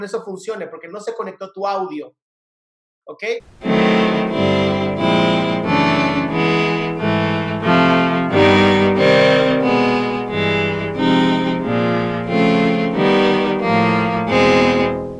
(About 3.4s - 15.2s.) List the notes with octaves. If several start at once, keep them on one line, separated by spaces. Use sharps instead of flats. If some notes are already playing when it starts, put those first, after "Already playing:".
D#3 F#3 A3 C4 E4
G2 D3 G3 C4 E4
A#2 F3 G#3 C4 E4
F#2 C#3 E3 A3 D4
E3 G#3 B3
G#2 E3 A3
C3 F3 A3
G2 D#3 G3 B3 D#4
C3 D#3 G3 C4
B2 G#3 B3
G2 E3 G#3
C3 F3 G#3 C4 D#4
A#2 F3 G#3
C#3 F3 A3 C4 F4
D#3 G3 B3 D#4
A2 F3 A#3
E2 B2 G#3 C4